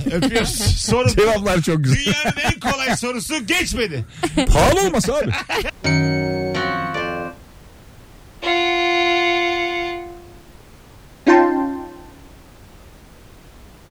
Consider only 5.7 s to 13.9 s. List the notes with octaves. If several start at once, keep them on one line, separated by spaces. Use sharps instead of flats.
F#2 D#3 F#3 C#7
F3 C4 F#4
F2 C5 D5
F4 F#5
C#4 D#4 F4 G5 A5 C6